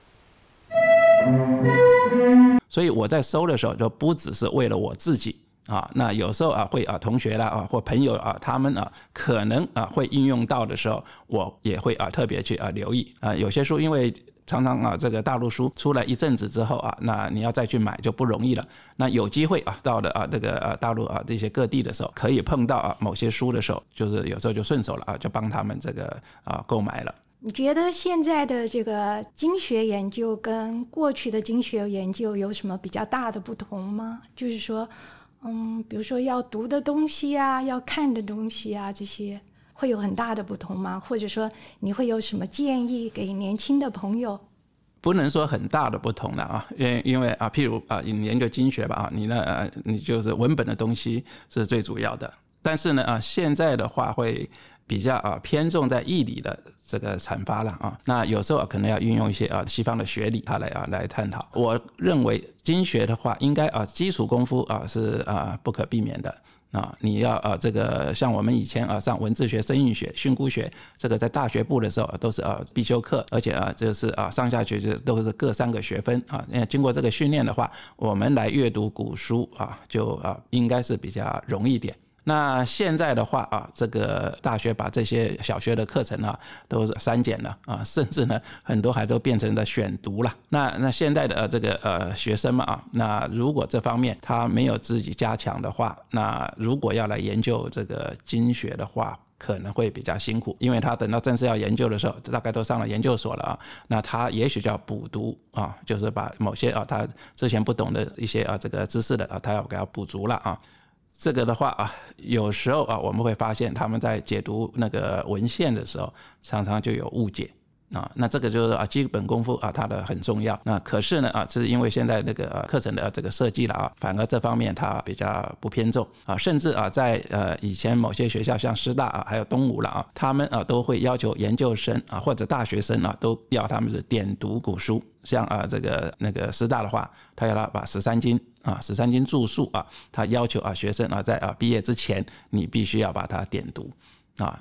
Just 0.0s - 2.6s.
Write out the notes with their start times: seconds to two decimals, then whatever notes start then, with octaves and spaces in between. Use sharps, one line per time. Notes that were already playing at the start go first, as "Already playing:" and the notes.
0.73 E5
1.25 C3
1.65 B4
2.09 B3